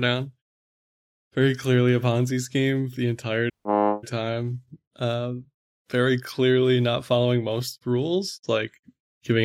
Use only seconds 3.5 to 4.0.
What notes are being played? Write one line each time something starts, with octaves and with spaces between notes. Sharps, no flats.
G#2